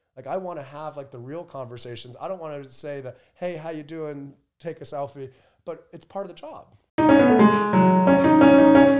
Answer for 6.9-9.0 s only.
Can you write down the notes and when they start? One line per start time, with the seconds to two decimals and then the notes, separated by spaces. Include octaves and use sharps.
6.98 D#4
7.09 C#4
7.19 B3
7.29 A3
7.39 G#3
7.73 F#3
8.07 C#4
8.24 D#4
8.41 C#4
8.58 D#4
8.75 C#4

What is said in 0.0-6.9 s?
Like I want to have like the real conversations. I don't want to say the, hey, how you doing? Take a selfie. But it's part of the job.